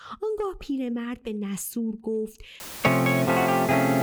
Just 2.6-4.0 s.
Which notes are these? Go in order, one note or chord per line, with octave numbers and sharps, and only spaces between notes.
C3 F3 A3 C#4 C#5
C#5
C3 F3 A3 C#4
F#4
G4
C3 F3 A3 C#4 G#4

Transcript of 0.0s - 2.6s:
آنگاه پیرمرد به نسور گفت